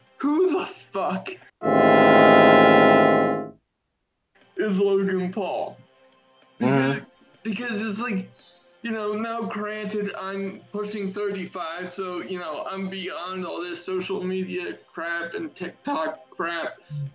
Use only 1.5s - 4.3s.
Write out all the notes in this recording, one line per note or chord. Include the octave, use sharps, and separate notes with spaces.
A1 D#3 G#3 C4 F4 E5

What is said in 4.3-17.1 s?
is Logan Paul?" Because, mm. because it's like, you know, now granted, I'm pushing 35, so you know, I'm beyond all this social media crap and TikTok crap.